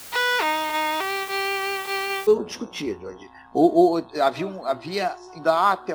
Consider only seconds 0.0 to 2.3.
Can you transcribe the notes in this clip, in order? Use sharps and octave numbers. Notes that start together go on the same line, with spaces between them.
B4
D#4
D#4
G4
G4
G4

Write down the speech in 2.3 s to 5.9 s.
eu discutia, Jorge. Ou, ou, havia, um, havia, ainda há até